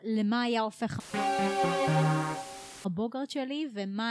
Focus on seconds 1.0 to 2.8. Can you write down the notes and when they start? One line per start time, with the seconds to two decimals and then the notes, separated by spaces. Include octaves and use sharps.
1.14 G#3 C#4 G4 C#5 G5
1.39 G3
1.63 F3
1.87 D#3